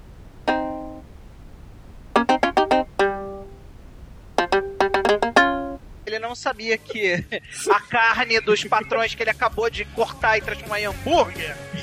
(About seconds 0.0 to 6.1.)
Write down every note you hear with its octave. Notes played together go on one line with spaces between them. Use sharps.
C4 D#4
A#3 C#4
C4 D#4
C#4 F4
D#4 G4
C4 D#4
G3
F3
G3
G3
G3
A#3
G#3
A#3
C#4 F4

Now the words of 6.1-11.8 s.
Ele não sabia que a carne dos patrões que ele acabou de cortar e transformar em hambúrguer